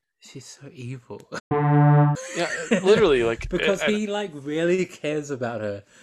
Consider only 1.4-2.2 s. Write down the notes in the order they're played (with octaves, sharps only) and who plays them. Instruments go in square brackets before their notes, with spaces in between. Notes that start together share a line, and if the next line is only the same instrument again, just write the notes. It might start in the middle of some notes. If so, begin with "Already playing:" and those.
[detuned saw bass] D3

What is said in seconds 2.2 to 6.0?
Yeah, literally like because he like really cares about her.